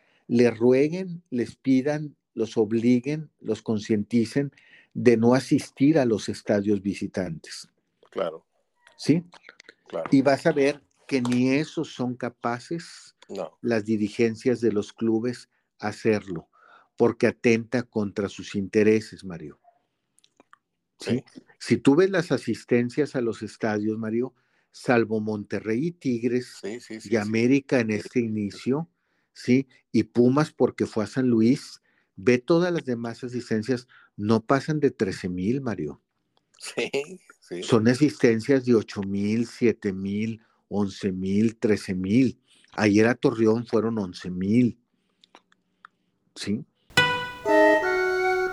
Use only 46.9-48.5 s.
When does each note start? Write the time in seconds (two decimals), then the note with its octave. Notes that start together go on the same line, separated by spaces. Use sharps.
46.97 B4
47.46 D#4 G#4 D#5 E5 A5
47.82 F#4 F#5 F6 F#6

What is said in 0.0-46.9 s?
les rueguen, les pidan, los obliguen, los concienticen de no asistir a los estadios visitantes. Claro. ¿Sí? Claro. Y vas a ver que ni esos son capaces No. las dirigencias de los clubes hacerlo, porque atenta contra sus intereses, Mario. ¿Sí? Si tú ves las asistencias a los estadios, Mario, salvo Monterrey y Tigres Sí, sí, sí. y. América en este inicio, ¿sí? Y Pumas porque fue a San Luis, ve todas las demás asistencias, no pasan de 13 mil, Mario. Sí, sí. Son asistencias de 8 mil, 7 mil, 11 mil, 13 mil. Ayer a Torreón fueron 11 mil. ¿Sí?